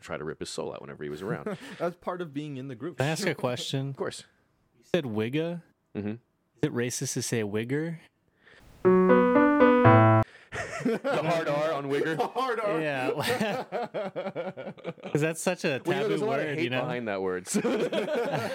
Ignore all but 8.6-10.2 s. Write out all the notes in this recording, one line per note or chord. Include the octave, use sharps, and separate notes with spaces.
F#3
B3
D4
B3
A2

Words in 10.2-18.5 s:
The hard R on Wigger. The Hard R. Yeah, because that's such a taboo Well, you know, there's a lot of word. hate You know, behind that word. so